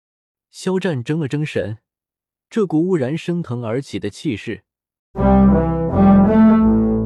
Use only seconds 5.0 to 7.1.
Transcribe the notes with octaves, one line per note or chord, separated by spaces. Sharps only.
C2 C3 G3
E3
F1 F2 C3 G3
A3
A1 A2